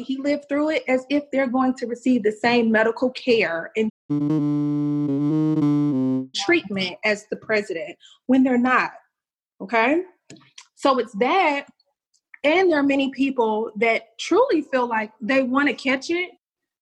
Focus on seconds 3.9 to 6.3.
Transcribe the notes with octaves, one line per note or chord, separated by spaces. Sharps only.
D3
D3
D#3
D3
C#3
D3
D#3
D#3
D3
C3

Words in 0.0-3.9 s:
He lived through it as if they're going to receive the same medical care and